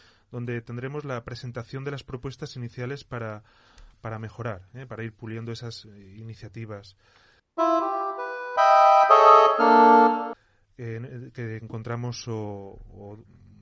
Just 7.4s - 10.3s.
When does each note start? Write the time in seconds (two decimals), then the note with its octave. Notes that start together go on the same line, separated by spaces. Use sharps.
7.58 E4 F4 E5
7.81 G4
8.18 B4
8.57 D#5 E5 G5 B5
9.10 G#4 A4 C#5 D#5 E5
9.59 A#3 D4 A4 F6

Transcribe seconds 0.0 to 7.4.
donde tendremos la presentación de las propuestas iniciales para, para mejorar, ¿eh? para ir puliendo esas eh, iniciativas